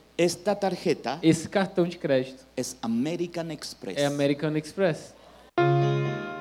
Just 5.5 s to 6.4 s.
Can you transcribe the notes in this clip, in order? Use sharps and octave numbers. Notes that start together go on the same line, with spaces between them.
C#3 F4
G#3
D#2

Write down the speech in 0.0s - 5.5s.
esta tarjeta esse cartão de crédito es American Express. é American Express.